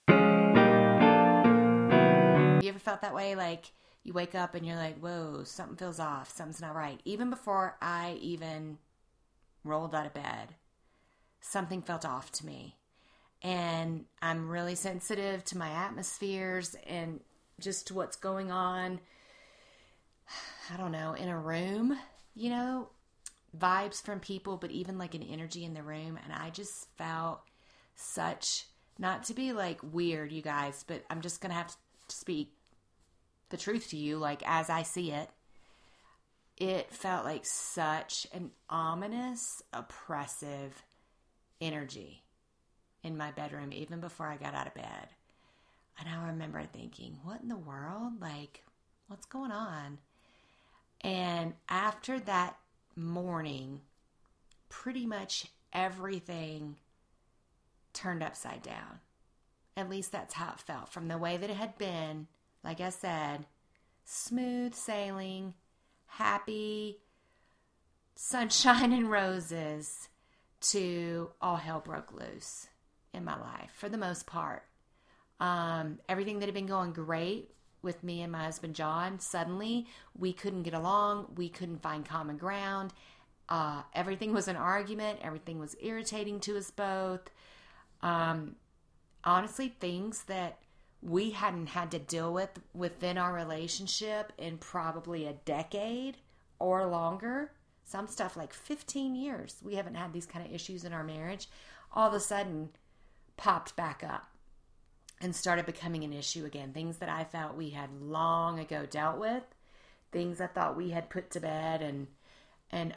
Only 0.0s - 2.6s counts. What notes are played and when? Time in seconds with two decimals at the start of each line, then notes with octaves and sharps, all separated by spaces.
0.09 F3 G#3 C#4
0.55 A#2 G3 A#3 D#4 G4
0.99 F3 A#3 D4 F4 A4
1.44 A#2 F3 A#3
1.90 C3 D#3 F#3 B3 E4
2.35 D3 F#3 B3